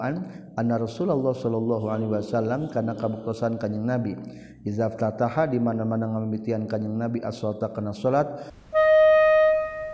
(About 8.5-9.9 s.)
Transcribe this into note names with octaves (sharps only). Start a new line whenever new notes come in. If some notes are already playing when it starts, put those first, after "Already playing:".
D#5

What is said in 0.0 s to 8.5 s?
an anna Rasulullah sallallahu alaihi wasallam kana kabuktosan kanjing Nabi. Iza ftataha di mana-mana ngamimitian kanjing Nabi as-salata kana salat